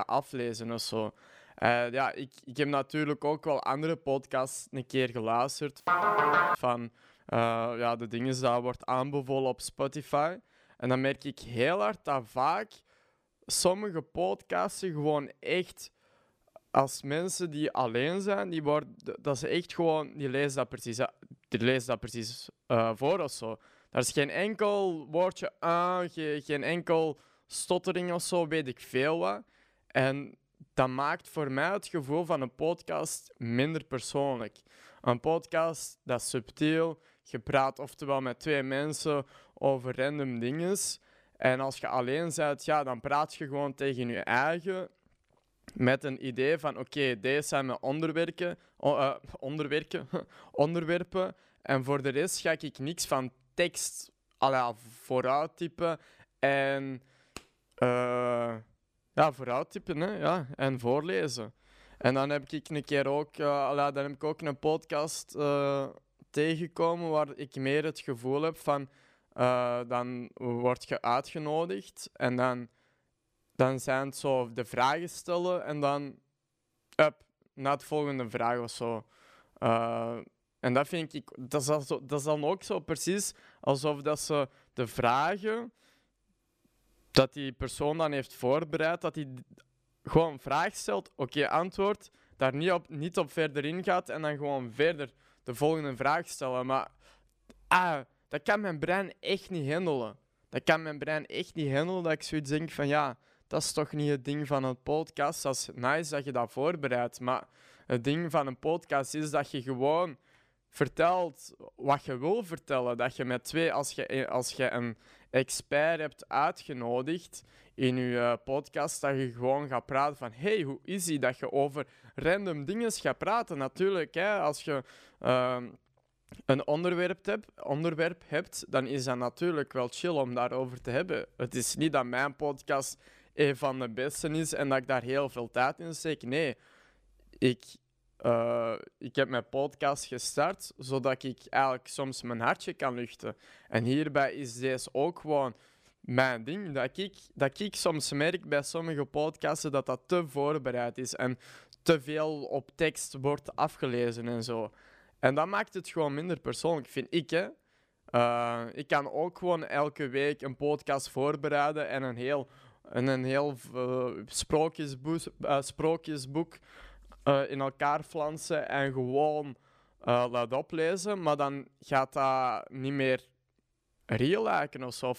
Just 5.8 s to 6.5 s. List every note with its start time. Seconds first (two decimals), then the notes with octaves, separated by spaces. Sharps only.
5.87 F3
6.02 G#3
6.18 D3
6.33 F3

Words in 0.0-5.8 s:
aflezen of zo. Uh, ja, ik, ik heb natuurlijk ook wel andere podcasts een keer geluisterd